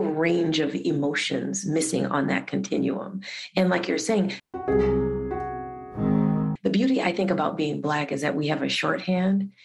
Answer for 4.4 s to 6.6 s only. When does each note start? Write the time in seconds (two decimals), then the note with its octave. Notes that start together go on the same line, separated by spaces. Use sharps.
4.54 F#4
4.67 C2 C3 F#3 G#4
5.31 F#4
5.94 G#1 G#2 D#3 G#3 C4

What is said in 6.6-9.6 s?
the beauty I think about being Black is that we have a shorthand